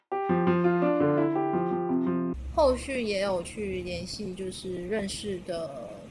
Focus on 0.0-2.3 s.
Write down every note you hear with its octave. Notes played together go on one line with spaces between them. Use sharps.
G4
F3
F3
F4
D4
D3
E4
G4
F3
F3
C3
F3